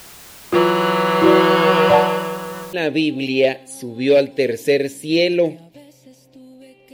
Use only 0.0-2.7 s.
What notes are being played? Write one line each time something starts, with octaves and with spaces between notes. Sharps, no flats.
E3 F#3 F4
E4 F#4 D5
D5 F#5 A5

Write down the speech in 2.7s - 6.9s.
la Biblia subió al tercer cielo?